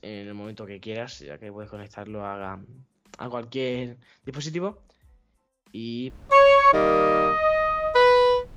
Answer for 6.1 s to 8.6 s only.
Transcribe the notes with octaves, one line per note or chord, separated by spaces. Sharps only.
C#5
D#3 G3 A#3 D#5
B4